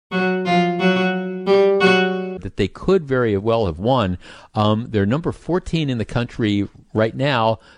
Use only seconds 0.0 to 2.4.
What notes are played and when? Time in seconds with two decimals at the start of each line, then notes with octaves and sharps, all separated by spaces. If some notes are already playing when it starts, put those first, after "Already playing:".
0.12 F#3 F#4
0.46 F3 F4
0.79 F#3 F#4
1.47 G3 G4
1.80 F#3 F#4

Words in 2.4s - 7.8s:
that they could very well have won. Um, they're number 14 in the country right now,